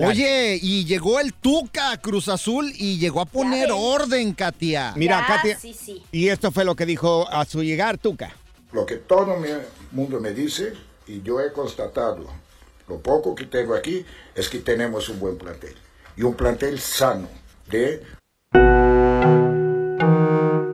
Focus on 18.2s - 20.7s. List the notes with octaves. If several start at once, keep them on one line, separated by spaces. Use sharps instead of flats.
G#1 B2 F#4
D#3
D#3 E3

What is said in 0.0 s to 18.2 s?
Oye, y llegó el Tuca a Cruz Azul y llegó a poner orden, Katia. Mira, Ya, Katia. sí, sí. Y esto fue lo que dijo a su llegar Tuca. Lo que todo mi mundo me dice, y yo he constatado, lo poco que tengo aquí, es que tenemos un buen plantel. Y un plantel sano, de